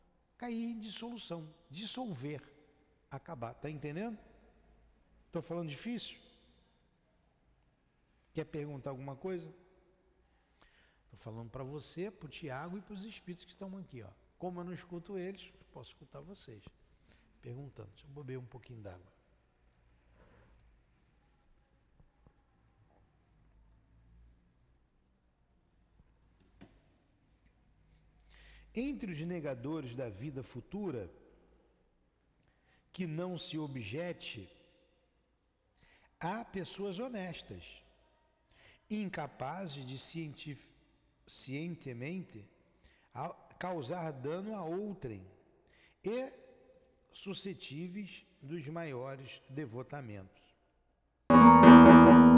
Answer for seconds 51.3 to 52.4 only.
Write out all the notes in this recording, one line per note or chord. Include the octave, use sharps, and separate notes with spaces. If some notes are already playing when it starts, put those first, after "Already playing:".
Already playing: E2 C#6
A#3
E2
E2
E2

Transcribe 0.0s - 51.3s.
Cair em dissolução, dissolver, acabar. Está entendendo? Estou falando difícil? Quer perguntar alguma coisa? Estou falando para você, para o Tiago e para os espíritos que estão aqui. Ó. Como eu não escuto eles, posso escutar vocês. Perguntando. Deixa eu beber um pouquinho d'água. Entre os negadores da vida futura, que não se objete, há pessoas honestas, incapazes de cientemente causar dano a outrem e suscetíveis dos maiores devotamentos.